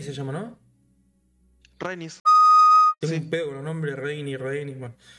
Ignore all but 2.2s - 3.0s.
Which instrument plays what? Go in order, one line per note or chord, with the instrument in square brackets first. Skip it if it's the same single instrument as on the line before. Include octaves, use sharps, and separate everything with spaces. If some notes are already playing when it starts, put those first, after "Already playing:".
[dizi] D#6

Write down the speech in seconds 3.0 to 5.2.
Es un pedo con los nombres Reinis, Reinis. Bueno.